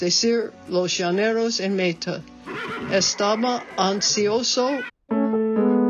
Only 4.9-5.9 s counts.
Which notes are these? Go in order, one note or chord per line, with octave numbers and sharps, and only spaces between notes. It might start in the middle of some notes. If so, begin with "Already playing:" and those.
A3 C#4
A4
G#3 B3